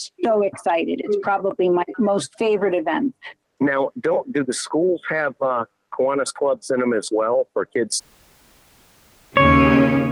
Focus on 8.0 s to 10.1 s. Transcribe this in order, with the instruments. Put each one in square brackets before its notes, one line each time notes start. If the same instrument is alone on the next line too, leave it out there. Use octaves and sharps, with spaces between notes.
[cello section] D#2 C#3 C#4 [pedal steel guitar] C#5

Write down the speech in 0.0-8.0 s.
so excited it's probably my most favorite event now don't do the schools have uh Kiwanis clubs in them as well for kids